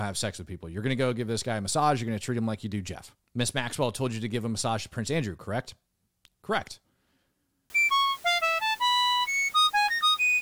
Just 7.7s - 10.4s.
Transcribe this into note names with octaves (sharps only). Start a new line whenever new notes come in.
D7
C#6
F5
E5
A5
B5
C#7
D#6
G#5
A#6
D#6
D#7